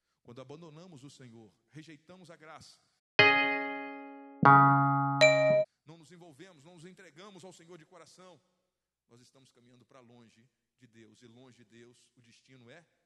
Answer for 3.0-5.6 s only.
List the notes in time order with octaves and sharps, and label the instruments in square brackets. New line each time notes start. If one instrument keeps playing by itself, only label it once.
[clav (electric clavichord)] C#4 G#4 D#5
C#3
[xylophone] D#5 D7